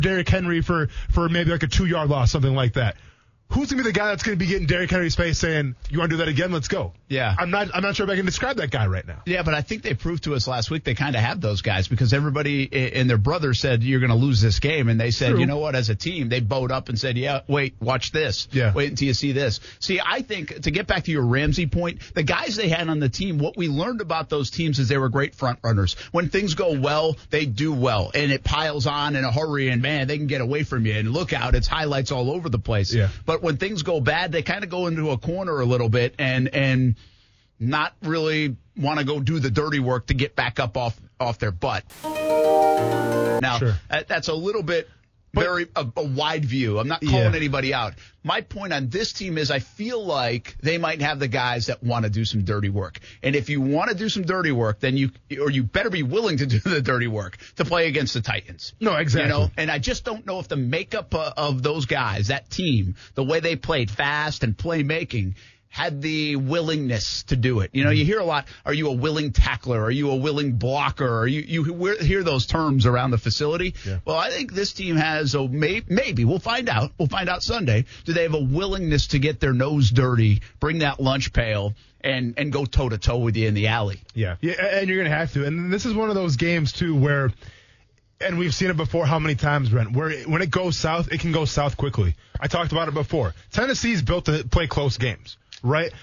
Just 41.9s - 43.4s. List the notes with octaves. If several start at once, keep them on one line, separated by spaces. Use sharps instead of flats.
D#4
D#5
A#4
G4
A#4
A#2
D4
C5
G2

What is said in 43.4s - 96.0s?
Now Sure. that, that's a little bit very a, a wide view. I'm not calling Yeah. anybody out. My point on this team is I feel like they might have the guys that want to do some dirty work. And if you want to do some dirty work, then you or you better be willing to do the dirty work to play against the Titans. No, exactly. You know, and I just don't know if the makeup uh, of those guys, that team, the way they played fast and playmaking, had the willingness to do it. You know, you mm-hmm. hear a lot. Are you a willing tackler? Are you a willing blocker? Are you you hear- those terms around the facility? Yeah. Well, I think this team has a may, maybe we'll find out. We'll find out Sunday. Do they have a willingness to get their nose dirty, bring that lunch pail, and and go toe to toe with you in the alley? Yeah, yeah, and you're gonna have to. And this is one of those games too where, and we've seen it before. How many times, Brent? Where when it goes south, it can go south quickly. I talked about it before. Tennessee's built to play close games, right?